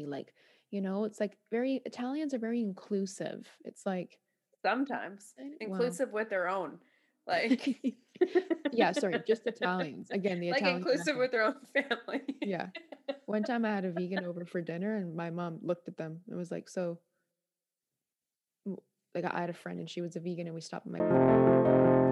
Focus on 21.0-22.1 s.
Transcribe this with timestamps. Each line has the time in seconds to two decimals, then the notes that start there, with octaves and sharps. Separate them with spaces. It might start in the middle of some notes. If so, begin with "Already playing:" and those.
Already playing: F3 A3 D#4
21.11 C3 F3
21.28 A3
21.47 F3
21.65 C3 D#4
21.84 F3